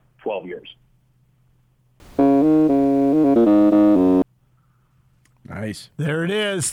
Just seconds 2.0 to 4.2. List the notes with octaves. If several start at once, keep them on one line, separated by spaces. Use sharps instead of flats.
C#3
D#3
C#3
D#3
C#3
A#2
G#2
G#2
F#2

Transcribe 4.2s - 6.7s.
Nice. There it is.